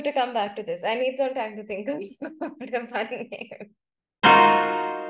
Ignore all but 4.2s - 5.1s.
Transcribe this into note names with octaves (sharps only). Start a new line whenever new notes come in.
D#4 F4 F#4 A#4 C5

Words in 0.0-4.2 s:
to come back to this. I need some time to think of a fun name.